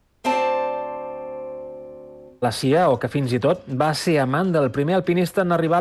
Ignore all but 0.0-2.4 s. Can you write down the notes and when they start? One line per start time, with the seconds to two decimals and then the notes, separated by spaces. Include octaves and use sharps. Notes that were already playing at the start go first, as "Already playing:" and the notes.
0.24 D2 C4 C5 D5 A5